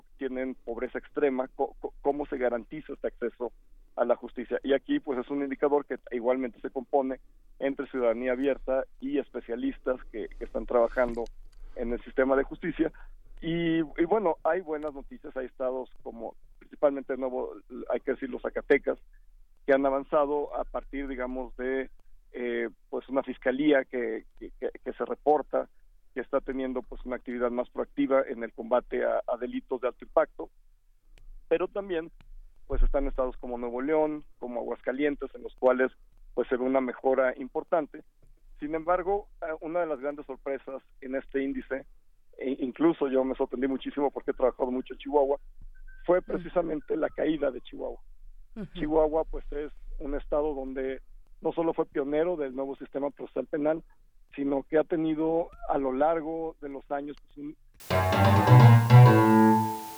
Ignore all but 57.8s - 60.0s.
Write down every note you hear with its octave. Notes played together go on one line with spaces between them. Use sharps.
F#2
G2
G2
G#2
B2
A#2
B2
A2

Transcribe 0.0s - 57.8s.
tienen pobreza extrema, ¿cómo se garantiza este acceso a la justicia? Y aquí pues es un indicador que igualmente se compone entre ciudadanía abierta y especialistas que, que están trabajando en el sistema de justicia. Y, y bueno, hay buenas noticias, hay estados como principalmente de nuevo, hay que decir los Zacatecas, que han avanzado a partir, digamos, de eh, pues una fiscalía que, que, se reporta que está teniendo pues una actividad más proactiva en el combate a, a delitos de alto impacto, pero también pues están estados como Nuevo León, como Aguascalientes, en los cuales pues se ve una mejora importante. Sin embargo, eh, una de las grandes sorpresas en este índice, e incluso yo me sorprendí muchísimo porque he trabajado mucho en Chihuahua, fue precisamente la caída de Chihuahua. Chihuahua pues es un estado donde no solo fue pionero del nuevo sistema procesal penal, sino que ha tenido a lo largo de los años pues, un,